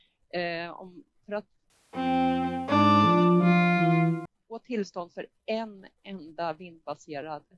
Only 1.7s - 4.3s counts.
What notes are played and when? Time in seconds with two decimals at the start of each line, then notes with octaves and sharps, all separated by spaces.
1.94 F2 C4
2.69 G#2 D4
3.06 F3
3.42 F3 F4
3.79 E3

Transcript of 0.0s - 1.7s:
Eh, om, för att